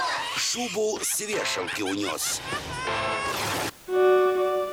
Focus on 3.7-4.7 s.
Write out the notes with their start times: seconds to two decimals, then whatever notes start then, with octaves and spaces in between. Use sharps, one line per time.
3.90 F#4 D5
4.40 D5